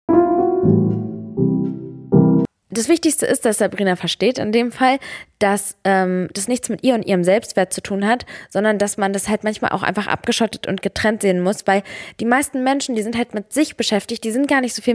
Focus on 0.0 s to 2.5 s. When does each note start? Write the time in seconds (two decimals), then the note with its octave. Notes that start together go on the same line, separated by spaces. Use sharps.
0.09 E4
0.13 F4
0.38 F#4
0.63 A2 E3 G3
1.37 C3 E3 G3
2.12 C3 E3 G3 A#4